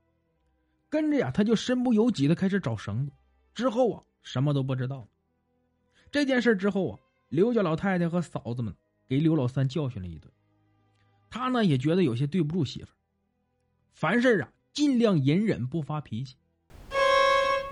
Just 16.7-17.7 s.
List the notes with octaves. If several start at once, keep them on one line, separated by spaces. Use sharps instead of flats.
C5 C#5